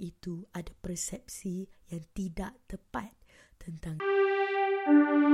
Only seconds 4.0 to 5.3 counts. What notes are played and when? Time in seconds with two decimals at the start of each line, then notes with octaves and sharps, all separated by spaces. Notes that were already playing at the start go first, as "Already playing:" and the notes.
Already playing: G4
4.86 D4